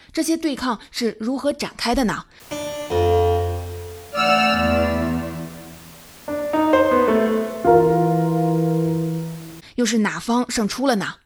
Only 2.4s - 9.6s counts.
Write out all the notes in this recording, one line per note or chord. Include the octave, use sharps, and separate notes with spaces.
D4
F2
E3 A3 D5 F#5 E6 F6
E2
D4
D#4
C5
B3
A3
E3 F4 A#4